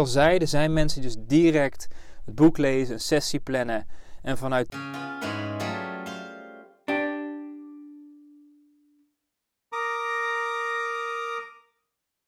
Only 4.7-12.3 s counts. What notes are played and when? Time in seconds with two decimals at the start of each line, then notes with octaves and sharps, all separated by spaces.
4.72 C#3 C#4
4.94 B3 F4
5.21 G#2 G#3 C#4 E4 B4 F#5
5.60 F#3 G3 A3 F4 G#4 E5
6.06 C5 F5
6.88 D4 G4
9.73 A#4 A#5 D6 D#6